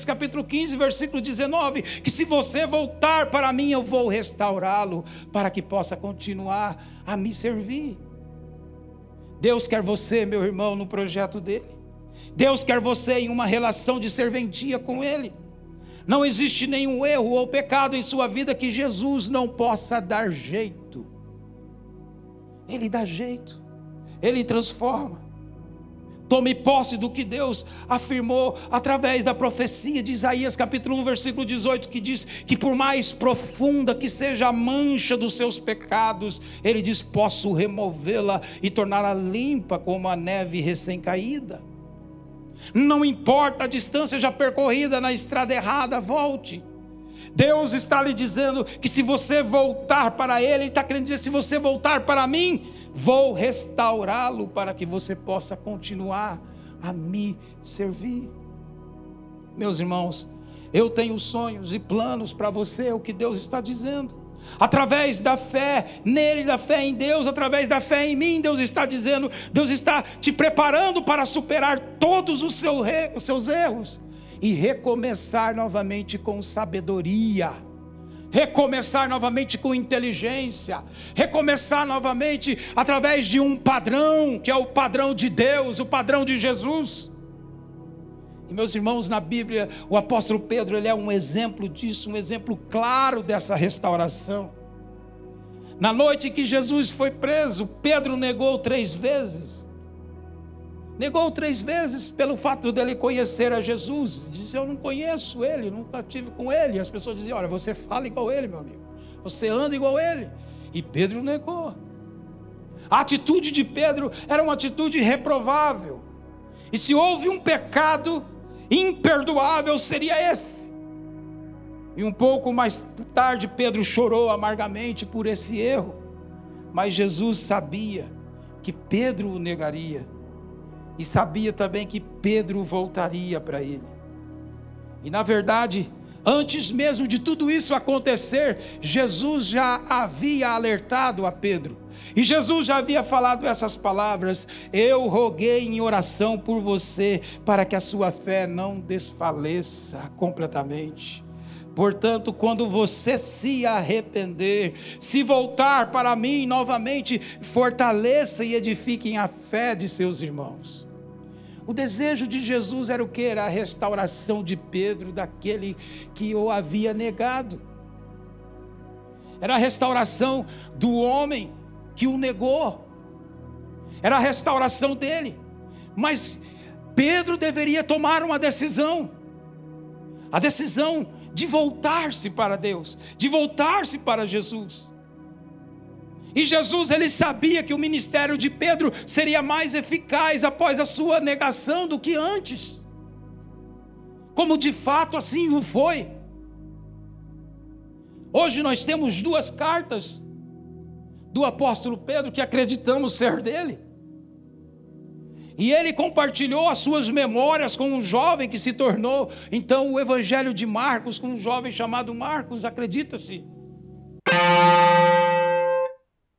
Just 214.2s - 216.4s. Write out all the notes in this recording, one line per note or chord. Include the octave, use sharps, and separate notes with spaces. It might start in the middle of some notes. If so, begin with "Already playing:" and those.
C5 A5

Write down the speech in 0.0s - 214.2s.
capítulo 15, versículo 19: que se você voltar para mim, eu vou restaurá-lo, para que possa continuar a me servir. Deus quer você, meu irmão, no projeto dele. Deus quer você em uma relação de serventia com Ele. Não existe nenhum erro ou pecado em sua vida que Jesus não possa dar jeito. Ele dá jeito. Ele transforma. Tome posse do que Deus afirmou através da profecia de Isaías, capítulo 1, versículo 18, que diz que por mais profunda que seja a mancha dos seus pecados, ele diz: posso removê-la e torná-la limpa como a neve recém-caída. Não importa a distância já percorrida na estrada errada, volte. Deus está lhe dizendo que se você voltar para Ele, Ele está querendo dizer: se você voltar para mim, vou restaurá-lo para que você possa continuar a me servir. Meus irmãos, eu tenho sonhos e planos para você, é o que Deus está dizendo. Através da fé nele, da fé em Deus, através da fé em mim, Deus está dizendo, Deus está te preparando para superar todos os, os seus erros e recomeçar novamente com sabedoria recomeçar novamente com inteligência, recomeçar novamente através de um padrão, que é o padrão de Deus, o padrão de Jesus. E meus irmãos, na Bíblia, o apóstolo Pedro, ele é um exemplo disso, um exemplo claro dessa restauração. Na noite que Jesus foi preso, Pedro negou três vezes. Negou três vezes pelo fato dele conhecer a Jesus. Disse: Eu não conheço ele, nunca tive com ele. As pessoas diziam: Olha, você fala igual ele, meu amigo. Você anda igual ele. E Pedro negou. A atitude de Pedro era uma atitude reprovável. E se houve um pecado imperdoável, seria esse. E um pouco mais tarde, Pedro chorou amargamente por esse erro. Mas Jesus sabia que Pedro o negaria e sabia também que Pedro voltaria para ele. E na verdade, antes mesmo de tudo isso acontecer, Jesus já havia alertado a Pedro. E Jesus já havia falado essas palavras: Eu roguei em oração por você, para que a sua fé não desfaleça completamente. Portanto, quando você se arrepender, se voltar para mim novamente, fortaleça e edifiquem a fé de seus irmãos. O desejo de Jesus era o que? Era a restauração de Pedro, daquele que o havia negado. Era a restauração do homem que o negou. Era a restauração dele. Mas Pedro deveria tomar uma decisão. A decisão de voltar-se para Deus, de voltar-se para Jesus. E Jesus ele sabia que o ministério de Pedro seria mais eficaz após a sua negação do que antes. Como de fato assim o foi. Hoje nós temos duas cartas do apóstolo Pedro que acreditamos ser dele. E ele compartilhou as suas memórias com um jovem que se tornou então o evangelho de Marcos, com um jovem chamado Marcos, acredita-se.